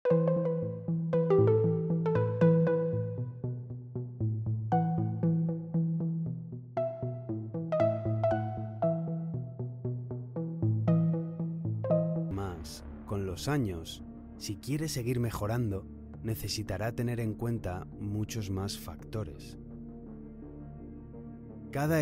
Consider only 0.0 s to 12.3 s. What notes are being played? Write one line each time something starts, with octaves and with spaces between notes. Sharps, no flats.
B4
E3 C5
C5
E3
B4
A2
E3
E3 B4
G4
A2
A4
E3
E3
A4
A2 B4
E3 B4
E3 B4
A2
B2
B2
B2
B2
A2
A2
E3 F#5
A2
E3
E3
E3
E3
B2
B2
B2 E5
B2
A2
E3
D#5
A2 E5
A2
E5
A2 F#5
A2
E3 E5
E3
B2
B2
B2
B2
E3
A2
E3 D#5
E3
E3
A2
C5
E3 D#5
E3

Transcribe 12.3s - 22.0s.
más, con los años, si quiere seguir mejorando, necesitará tener en cuenta muchos más factores. Cada